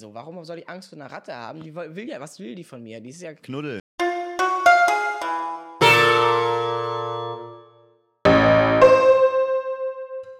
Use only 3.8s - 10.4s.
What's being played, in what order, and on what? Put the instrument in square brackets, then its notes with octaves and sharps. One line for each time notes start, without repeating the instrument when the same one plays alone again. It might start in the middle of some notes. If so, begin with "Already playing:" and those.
[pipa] F4
F#4
F5
G#4
E3
[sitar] A#2 A4 A#4
[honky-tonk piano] A1
C5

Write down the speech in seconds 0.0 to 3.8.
So, warum soll ich Angst vor einer Ratte haben? Die will ja, was will die von mir? Die ist ja Knuddeln.